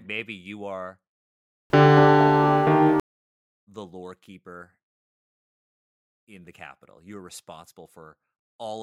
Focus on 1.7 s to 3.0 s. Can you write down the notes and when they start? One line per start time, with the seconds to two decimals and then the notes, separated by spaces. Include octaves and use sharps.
1.73 D3 G4
1.97 D4
2.20 A#3
2.43 G4
2.67 D#3 A#3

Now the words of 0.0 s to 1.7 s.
Mhm. maybe you are